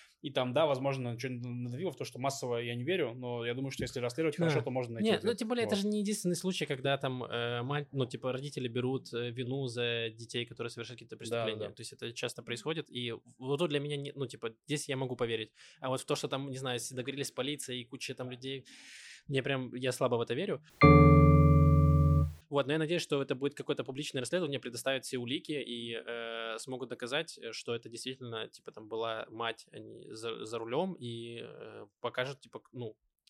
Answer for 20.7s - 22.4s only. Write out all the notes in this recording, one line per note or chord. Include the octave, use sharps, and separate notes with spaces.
E2 D3 C#5 D6 C7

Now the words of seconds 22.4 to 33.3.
Вот, но я надеюсь, что это будет какое-то публичное расследование, предоставят все улики и э, смогут доказать, э, что это действительно, типа, там была мать а не за, за рулем и э, покажут, типа, ну,